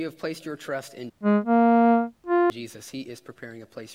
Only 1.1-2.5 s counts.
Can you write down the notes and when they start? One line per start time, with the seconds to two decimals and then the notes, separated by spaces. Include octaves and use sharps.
1.23 G#3
1.44 A#3
2.27 F4